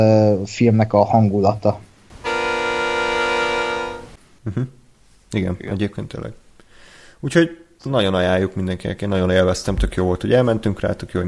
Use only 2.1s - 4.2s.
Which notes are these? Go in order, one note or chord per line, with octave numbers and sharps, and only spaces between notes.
F3 B3 D4 A#4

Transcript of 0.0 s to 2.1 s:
filmnek a hangulata.